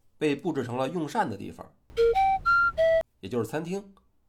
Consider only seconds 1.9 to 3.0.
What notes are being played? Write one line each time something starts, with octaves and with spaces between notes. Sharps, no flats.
A#4
G5
F6
E5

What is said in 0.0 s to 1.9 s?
被布置成了用膳的地方，